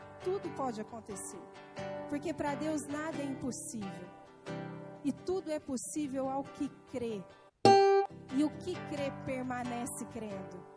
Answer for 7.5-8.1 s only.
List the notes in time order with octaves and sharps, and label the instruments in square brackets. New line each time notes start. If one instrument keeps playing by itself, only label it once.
[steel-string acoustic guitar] G4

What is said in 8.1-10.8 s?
E o que crê permanece crendo.